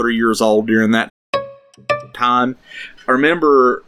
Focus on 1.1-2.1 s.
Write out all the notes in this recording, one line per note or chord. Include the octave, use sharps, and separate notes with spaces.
C#5
D5